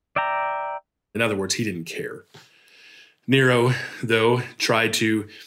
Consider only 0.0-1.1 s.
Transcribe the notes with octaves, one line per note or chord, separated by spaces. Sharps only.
D5 E5 G5 A#5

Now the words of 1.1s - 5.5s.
In other words, he didn't care. Nero, though, tried to